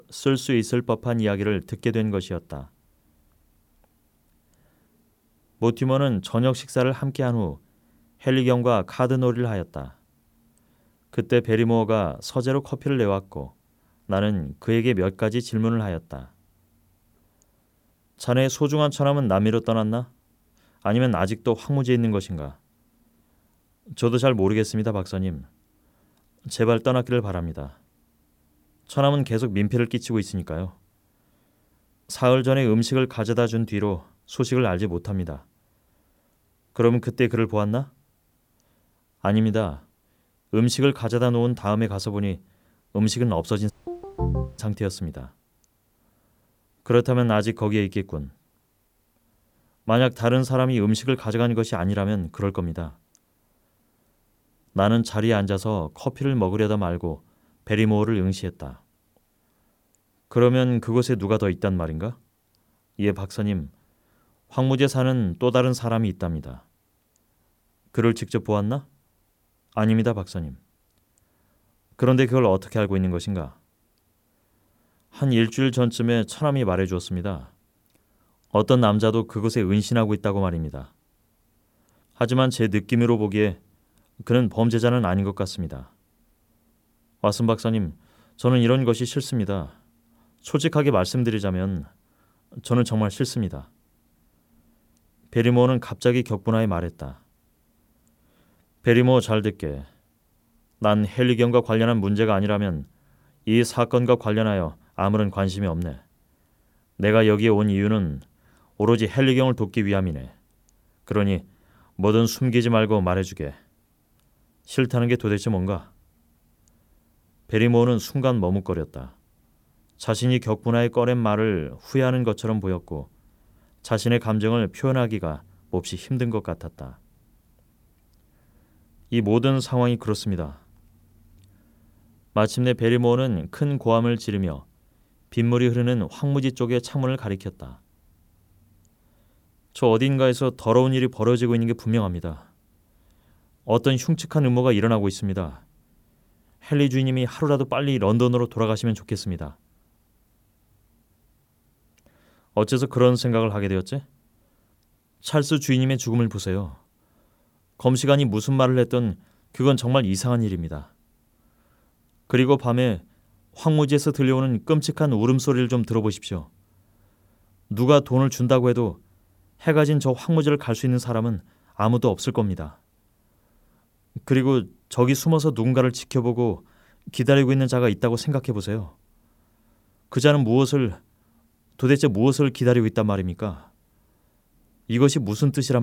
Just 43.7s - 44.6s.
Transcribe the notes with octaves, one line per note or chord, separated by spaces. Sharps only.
F4
G4
C2 C3 F3 F4 A4
G4 C5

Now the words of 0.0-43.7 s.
쓸수 있을 법한 이야기를 듣게 된 것이었다. 모티머는 저녁 식사를 함께한 후 헬리경과 카드놀이를 하였다. 그때 베리모어가 서재로 커피를 내왔고 나는 그에게 몇 가지 질문을 하였다. 자네의 소중한 처남은 남미로 떠났나? 아니면 아직도 황무지에 있는 것인가? 저도 잘 모르겠습니다, 박사님. 제발 떠났기를 바랍니다. 처남은 계속 민폐를 끼치고 있으니까요. 사흘 전에 음식을 가져다 준 뒤로 소식을 알지 못합니다. 그럼 그때 그를 보았나? 아닙니다. 음식을 가져다 놓은 다음에 가서 보니 음식은 없어진